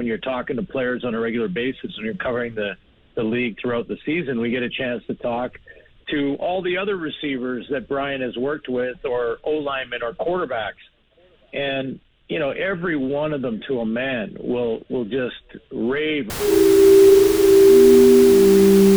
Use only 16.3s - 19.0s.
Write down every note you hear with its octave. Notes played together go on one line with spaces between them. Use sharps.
G#4
E4 G4
E4 G4
E4 G#4
E4 G4
B3
E4
G3
G3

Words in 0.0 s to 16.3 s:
you're talking to players on a regular basis and you're covering the the league throughout the season, we get a chance to talk to all the other receivers that Bryan has worked with, or O linemen, or quarterbacks, and you know, every one of them to a man will will just rave